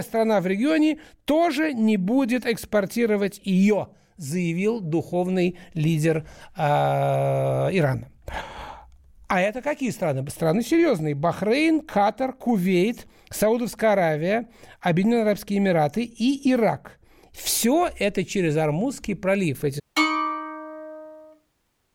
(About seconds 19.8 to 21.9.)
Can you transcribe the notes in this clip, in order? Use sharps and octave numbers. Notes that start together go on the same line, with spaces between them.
D#4 B5 C#6 D6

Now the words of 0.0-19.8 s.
страна в регионе тоже не будет экспортировать ее», заявил духовный лидер э, Ирана. А это какие страны? Страны серьезные. Бахрейн, Катар, Кувейт, Саудовская Аравия, Объединенные Арабские Эмираты и Ирак. Все это через Армузский пролив. Эти